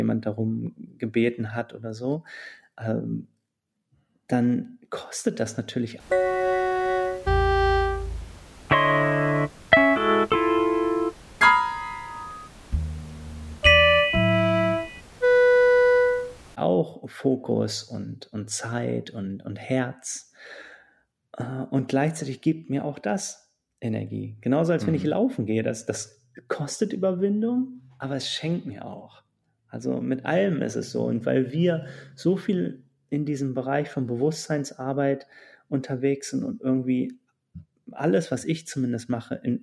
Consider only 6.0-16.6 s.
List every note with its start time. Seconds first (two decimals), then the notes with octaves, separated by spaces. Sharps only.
6.11 F#4 C#5 B6
7.27 A1 E2 G4
8.71 D3 E4 C#5 D#5 C6
9.73 C#4 E5
9.96 G#3 E4 F#4 A4
10.32 E4 F4 A4
11.41 A#5 B5 D#6 F6 G#6 C7
12.72 D#2
13.64 E2 D5 B6 D#7 F#7
14.14 A2 F#3 E4
15.23 B4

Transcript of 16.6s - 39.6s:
auch Fokus und, und Zeit und, und Herz. Äh, und gleichzeitig gibt mir auch das Energie. Genauso als wenn mhm. ich laufen gehe. Das, das kostet Überwindung, aber es schenkt mir auch. Also mit allem ist es so. Und weil wir so viel in diesem Bereich von Bewusstseinsarbeit unterwegs sind und irgendwie alles, was ich zumindest mache, in